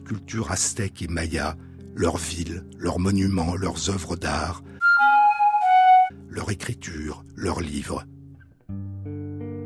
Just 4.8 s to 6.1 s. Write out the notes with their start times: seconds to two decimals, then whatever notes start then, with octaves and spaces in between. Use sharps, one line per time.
4.81 F6
4.99 G#5
5.62 F#5